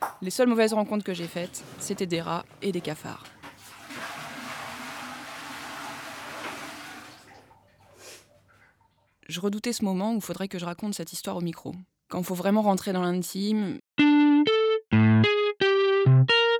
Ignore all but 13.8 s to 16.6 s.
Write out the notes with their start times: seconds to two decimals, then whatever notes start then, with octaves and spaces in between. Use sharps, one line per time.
13.99 D4
14.47 A4
14.93 A2
15.24 G#4
15.61 G4
16.06 C3
16.29 A#4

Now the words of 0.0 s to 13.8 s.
les seules mauvaises rencontres que j'ai faites, c'était des rats et des cafards. Je redoutais ce moment où il faudrait que je raconte cette histoire au micro. Quand il faut vraiment rentrer dans l'intime,